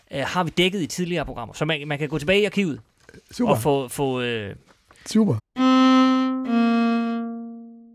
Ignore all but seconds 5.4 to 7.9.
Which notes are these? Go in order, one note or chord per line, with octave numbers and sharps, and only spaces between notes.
C4
A#3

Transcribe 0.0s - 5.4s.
øh, har vi dækket i tidligere programmer. Så man, man kan gå tilbage i arkivet Super. og få, få øh, Super.